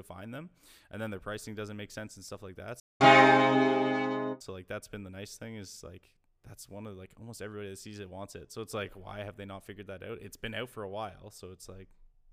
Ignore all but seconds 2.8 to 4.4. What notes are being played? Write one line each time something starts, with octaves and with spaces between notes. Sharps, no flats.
C3 G#3 D#4